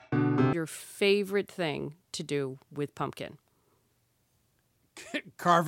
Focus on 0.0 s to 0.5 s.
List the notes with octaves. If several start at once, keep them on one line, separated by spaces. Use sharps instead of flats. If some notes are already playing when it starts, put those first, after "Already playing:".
B2 D3
C3